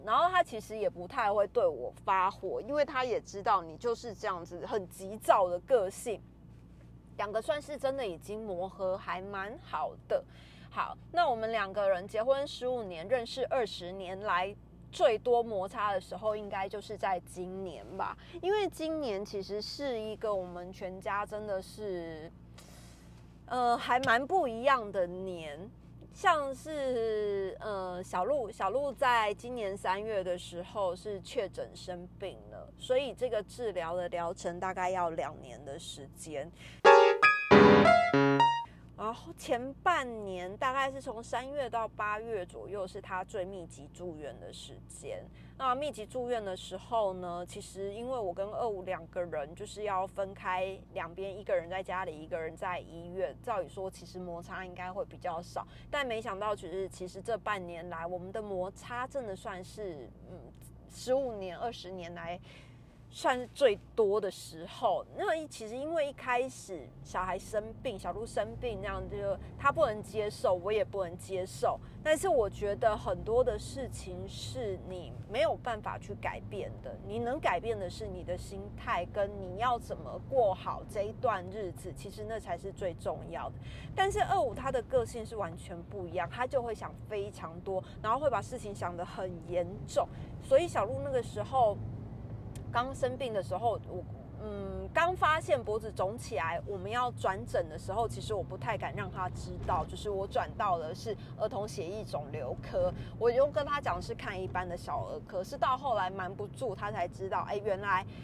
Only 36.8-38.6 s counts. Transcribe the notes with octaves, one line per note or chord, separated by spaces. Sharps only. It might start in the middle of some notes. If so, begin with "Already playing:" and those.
G4 G#4 A#4 C#5 G#5 A5
D#6 G#6 D7 D#7
E2 G2 C#3 G3 G#3 B3
E5 F5
C#3
A#5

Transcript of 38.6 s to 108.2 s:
然后前半年大概是从三月到八月左右，是他最密集住院的时间。那密集住院的时候呢，其实因为我跟二五两个人就是要分开两边，一个人在家里，一个人在医院。照理说，其实摩擦应该会比较少，但没想到，其实其实这半年来，我们的摩擦真的算是嗯，十五年、二十年来。算是最多的时候，那其实因为一开始小孩生病，小鹿生病那样，就他不能接受，我也不能接受。但是我觉得很多的事情是你没有办法去改变的，你能改变的是你的心态跟你要怎么过好这一段日子，其实那才是最重要的。但是二五他的个性是完全不一样，他就会想非常多，然后会把事情想得很严重，所以小鹿那个时候。刚生病的时候，我嗯刚发现脖子肿起来，我们要转诊的时候，其实我不太敢让他知道，就是我转到的是儿童血液肿瘤科，我就跟他讲是看一般的小儿科，是到后来瞒不住他才知道，哎，原来